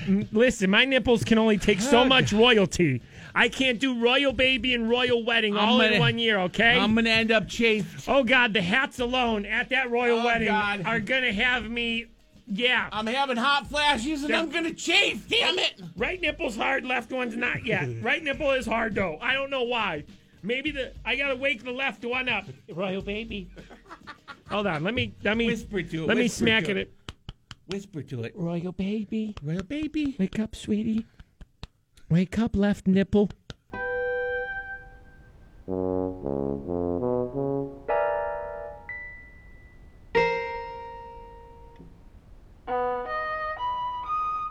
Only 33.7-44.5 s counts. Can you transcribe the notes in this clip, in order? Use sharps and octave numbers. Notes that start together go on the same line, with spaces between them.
B4 G5
F#2
C#2
F2
B2
C#3
A#4 B4 D5 E5 G#5 A#5
B6
A#4 C5
B3
D#5
B5
D#6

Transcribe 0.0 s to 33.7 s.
Listen, my nipples can only take so much royalty. I can't do royal baby and royal wedding all in gonna- one year. Okay. I'm gonna end up chafed. oh God, the hats alone at that royal Oh, wedding God. are gonna have me. Yeah. I'm having hot flashes and Yeah. I'm gonna chafe. Damn it! Right nipple's hard, left one's not yet. right nipple is hard though. I don't know why. Maybe the I gotta wake the left one up. Royal baby. Hold on, let me let me Whisper to it, Let me whisper smack to it. it. Whisper to it. Royal baby. Royal baby. Wake up, sweetie. Wake up, left nipple.